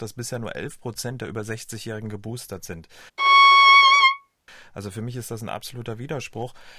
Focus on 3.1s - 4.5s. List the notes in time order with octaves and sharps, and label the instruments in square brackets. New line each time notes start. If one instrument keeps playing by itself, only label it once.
[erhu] C#6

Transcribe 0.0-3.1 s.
dass bisher nur 11 Prozent der über 60-Jährigen geboostert sind.